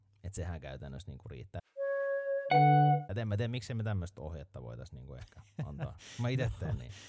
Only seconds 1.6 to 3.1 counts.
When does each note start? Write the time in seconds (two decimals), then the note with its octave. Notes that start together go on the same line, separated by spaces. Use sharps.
1.77 C#5
2.51 D3 B4 F#5